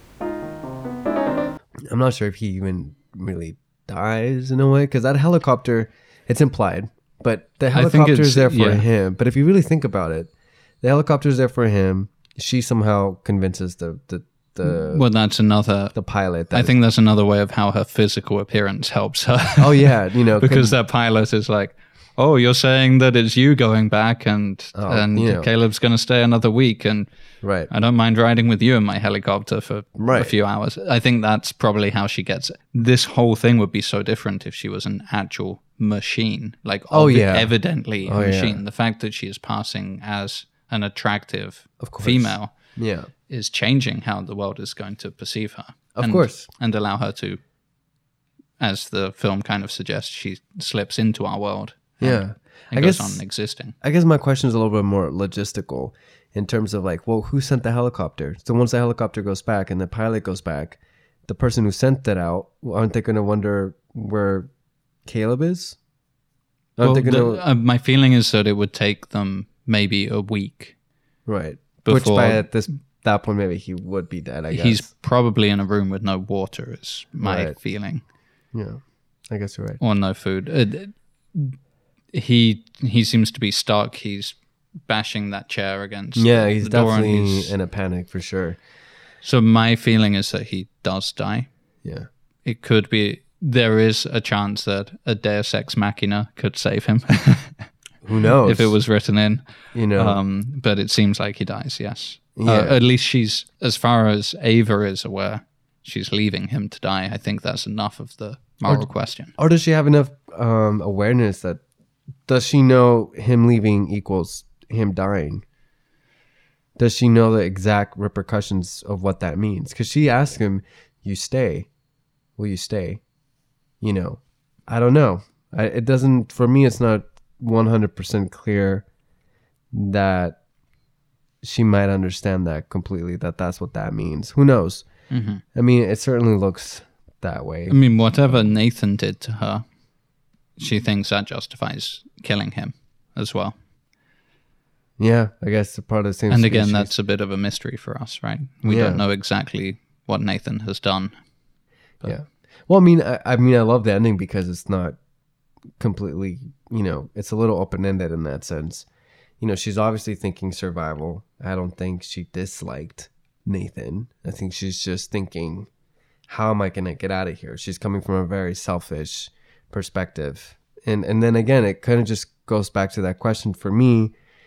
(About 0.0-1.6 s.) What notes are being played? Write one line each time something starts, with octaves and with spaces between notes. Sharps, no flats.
G#3 D#4 F4
D#3
C3
B3
G#3 D4 E4
C#4 D#4
D#3 C4 D4
C4 D4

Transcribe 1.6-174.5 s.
I'm not sure if he even really dies in a way because that helicopter, it's implied, but the helicopter is there for yeah. him. But if you really think about it, the helicopter is there for him. She somehow convinces the the the, mm, Well, that's another. the pilot. That I think that's another way of how her physical appearance helps her. Oh yeah, you know because can- that pilot is like, oh, you're saying that it's you going back, and Oh, and you know. Caleb's going to stay another week, and right. I don't mind riding with you in my helicopter for a few hours. I think that's probably how she gets it. This whole thing would be so different if she was an actual machine, like Oh, obvi- yeah. evidently Oh, a yeah. machine. The fact that she is passing as an attractive Of female Yeah. is changing how the world is going to perceive her. Of and, course. And allow her to, as the film kind of suggests, she slips into our world. Yeah. I guess- on existing. I guess my question is a little bit more logistical in terms of like, well, who sent the helicopter? So once the helicopter goes back and the pilot goes back, the person who sent that out, aren't they going to wonder where Caleb is? Well, they gonna... uh, my feeling is that it would take them maybe a week. right? Which by at this that point maybe he would be dead. I guess. He's probably in a room with no water, is my Right. feeling, yeah. I guess you're right. or no food. Uh, he he seems to be stuck. He's bashing that chair against Yeah, he's the definitely he's- in a panic for sure. so my feeling is that he does die. Yeah. It could be there is a chance that a Deus Ex Machina could save him Who knows? if it was written in. you know, Um, but it seems like he dies. Yes. Yeah. Uh, at least she's, as far as Ava is aware, she's leaving him to die. I think that's enough of the moral question. or does she have enough um, awareness that does she know him leaving equals him dying? Does she know the exact repercussions of what that means? Because she asked him, "You stay? Will you stay?" You know, I don't know. I, it doesn't for me. It's not one hundred percent clear that she might understand that completely. That that's what that means. Who knows? hmm I mean, it certainly looks that way. I mean, whatever Nathan did to her, she thinks that justifies killing him as well. Yeah, I guess part of the same. and again, that's a bit of a mystery for us, right? We Yeah. don't know exactly what Nathan has done. but- yeah. Well, I mean, I, I mean, I love the ending because it's not completely, you know, it's a little open ended in that sense. You know, she's obviously thinking survival. I don't think she disliked Nathan. I think she's just thinking, how am I going to get out of here? She's coming from a very selfish perspective. And and then again, it kind of just goes back to that question for me.